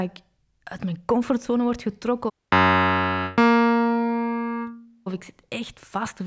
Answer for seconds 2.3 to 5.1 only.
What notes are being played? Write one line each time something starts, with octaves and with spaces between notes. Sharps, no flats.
F#2
A#3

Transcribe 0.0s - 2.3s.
ik uit mijn comfortzone word getrokken